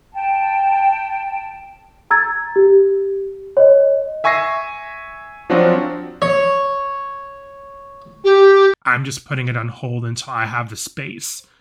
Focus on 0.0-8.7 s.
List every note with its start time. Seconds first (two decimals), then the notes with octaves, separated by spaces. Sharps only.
0.13 G5 A5
2.11 A#5 E6 G#6 A6
2.56 G4
3.57 C#5 D#5
4.24 E5 G#5 C#6 E6 A#6 C7
5.50 F3 F#3 C4 D4 F4 F#4
6.22 C#5
8.24 G4